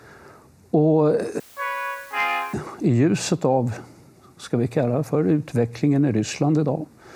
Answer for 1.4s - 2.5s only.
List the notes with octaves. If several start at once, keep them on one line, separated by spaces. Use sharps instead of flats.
B4 C#5
C4 F4 G#4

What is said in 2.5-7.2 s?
i ljuset av ska vi kalla för utvecklingen i Ryssland idag.